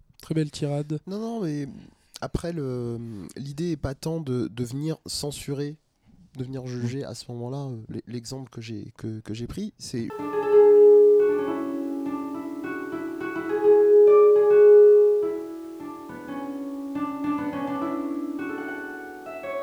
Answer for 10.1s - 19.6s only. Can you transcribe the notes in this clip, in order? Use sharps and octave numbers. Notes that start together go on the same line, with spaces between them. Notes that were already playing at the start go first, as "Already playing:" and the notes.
Already playing: A4
D4
G#4
A4
G#4
F#4
D4
C#4
E4
D4
E4
F#4
E4
F#4
E4
G#4
G#4
D5
G#4
F#4
E4
D4
B3
C#4
D4
D4
B3
C#4
D4
E4
F#4
A4
F#5
F#5
E5
C#5